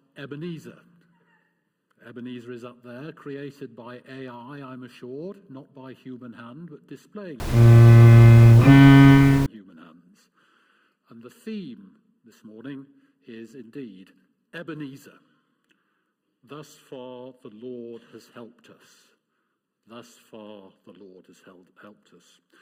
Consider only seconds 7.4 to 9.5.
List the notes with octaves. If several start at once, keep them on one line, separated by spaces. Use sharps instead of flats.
A#2
C#3